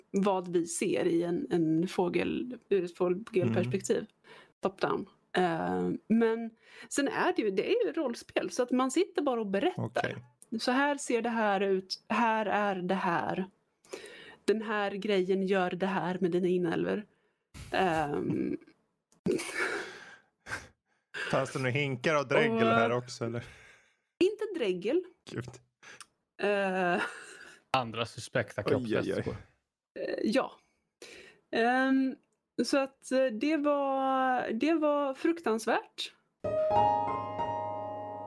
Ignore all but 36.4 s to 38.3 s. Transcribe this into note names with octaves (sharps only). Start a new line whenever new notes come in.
D#5
G#5
A#5
C6
A#5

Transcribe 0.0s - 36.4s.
vad vi ser i en, en fågel, ur ett fågelperspektiv. Top-down. Eh, men sen är det ju, det är ju rollspel så att man sitter bara och berättar. Okej. Så här ser det här ut, här är det här. Den här grejen gör det här med dina inälvor. Um, Fanns det några hinkar och dregel Och- här också? Eller? inte dregel. Gud. Eh, Andra suspekta kroppsvätskor. Eh, ja. Ehm, så att eh, det var, det var fruktansvärt.